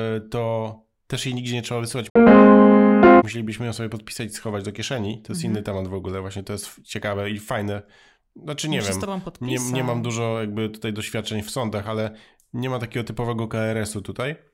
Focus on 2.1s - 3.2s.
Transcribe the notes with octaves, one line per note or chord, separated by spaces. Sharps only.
A#3
G#3 C4
C4 F4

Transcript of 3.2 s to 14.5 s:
Musielibyśmy ją sobie podpisać i schować do kieszeni. To jest Mhm. inny temat w ogóle. Właśnie to jest ciekawe i fajne. Znaczy nie Muszę wiem. Nie, nie mam dużo jakby tutaj doświadczeń w sądach, ale nie ma takiego typowego KRS-u tutaj.